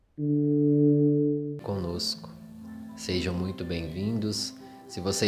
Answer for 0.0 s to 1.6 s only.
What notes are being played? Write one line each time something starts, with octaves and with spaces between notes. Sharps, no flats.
D3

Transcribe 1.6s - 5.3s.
conosco. Sejam muito bem-vindos. Se você